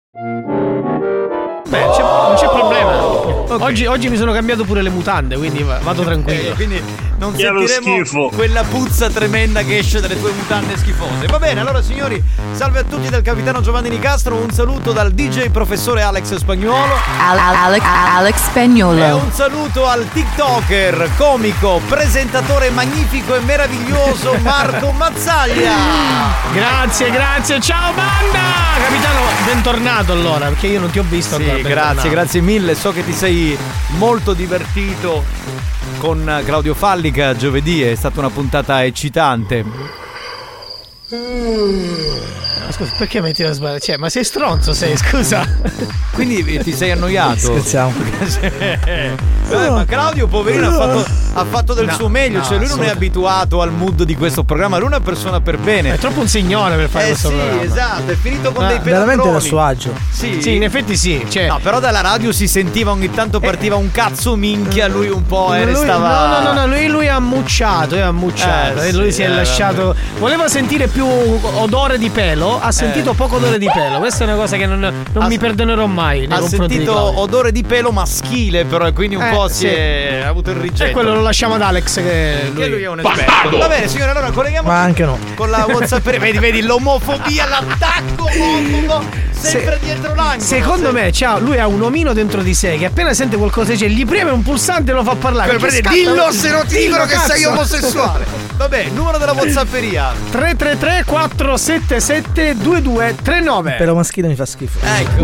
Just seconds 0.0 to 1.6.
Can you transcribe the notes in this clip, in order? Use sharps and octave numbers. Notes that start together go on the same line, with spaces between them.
A#2 F5
C3 E3 G#3 A3 C#4 D4
C3 D#3 A3 B3 C#4 F#4
G3 G4 A#4
D#4 F4 A4 B4 D5
E5 G#5